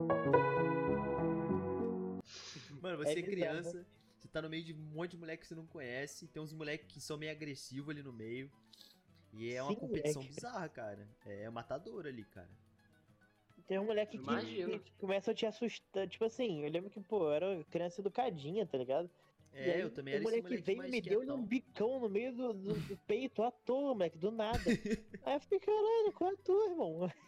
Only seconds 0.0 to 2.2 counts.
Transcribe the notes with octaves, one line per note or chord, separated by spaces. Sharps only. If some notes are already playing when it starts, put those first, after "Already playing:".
Already playing: E3 A#3
C#5
C#3
B4
E3
C#2
E3
F#2
A#3